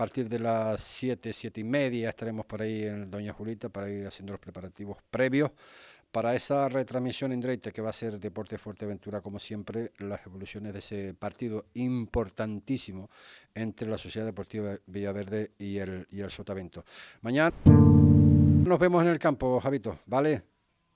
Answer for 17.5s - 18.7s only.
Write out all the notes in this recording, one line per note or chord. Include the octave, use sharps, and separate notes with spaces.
F#2 A2 D3 A#3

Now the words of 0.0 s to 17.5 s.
partir de las 7, 7 y media estaremos por ahí en Doña Julita para ir haciendo los preparativos previos para esa retransmisión en directo que va a ser Deporte Fuerteventura, como siempre, las evoluciones de ese partido importantísimo entre la Sociedad Deportiva Villaverde y el, y el Sotavento. Mañana